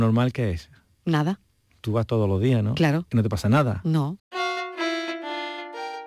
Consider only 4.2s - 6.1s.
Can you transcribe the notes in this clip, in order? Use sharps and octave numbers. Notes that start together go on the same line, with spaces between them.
F#4 F5
E4 F4
D4 F4
A#4 G5